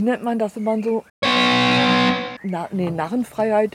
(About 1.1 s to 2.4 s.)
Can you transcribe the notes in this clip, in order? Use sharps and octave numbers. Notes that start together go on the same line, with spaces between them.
B3 C#5